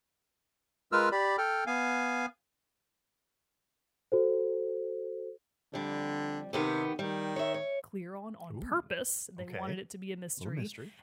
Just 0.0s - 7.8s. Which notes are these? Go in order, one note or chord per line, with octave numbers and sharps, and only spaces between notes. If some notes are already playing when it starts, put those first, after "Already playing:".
G#3 F4 A#4 B4 E6 F6
G4 D5 B5
A4 G5 F6
B3 F5 G#5
F#4 A4 C5
F2 D3 G3
C3 D#3 B3 G4
D#3 G3
C#5 E5
C#5